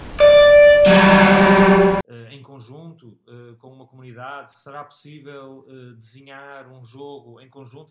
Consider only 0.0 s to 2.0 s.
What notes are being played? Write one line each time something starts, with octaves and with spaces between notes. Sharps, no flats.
D5
F#3 G3